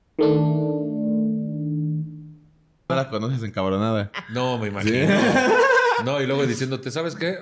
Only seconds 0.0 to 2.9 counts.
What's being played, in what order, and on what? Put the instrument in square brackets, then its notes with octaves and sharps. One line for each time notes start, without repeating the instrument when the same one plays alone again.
[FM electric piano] D#3 A3 D4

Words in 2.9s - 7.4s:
no la conoces encabronada. No, me imagino. No, y luego diciéndote, ¿sabes qué?